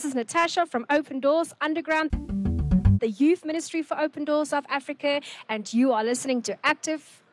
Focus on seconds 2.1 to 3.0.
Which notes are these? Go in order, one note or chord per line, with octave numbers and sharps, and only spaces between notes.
D4
G3
E2
D2
F#3
G2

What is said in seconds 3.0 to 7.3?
the youth ministry for Open Doors South Africa, and you are listening to Active